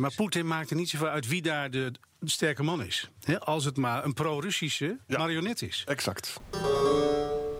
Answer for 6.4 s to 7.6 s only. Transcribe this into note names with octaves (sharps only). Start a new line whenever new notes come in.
G3
C#3
C#3
D3